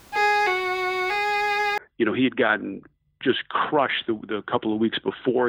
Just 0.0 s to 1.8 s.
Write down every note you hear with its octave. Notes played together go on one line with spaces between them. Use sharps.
G#4
F#4
G#4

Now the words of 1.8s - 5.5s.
You know, he had gotten just crushed the, the couple of weeks before.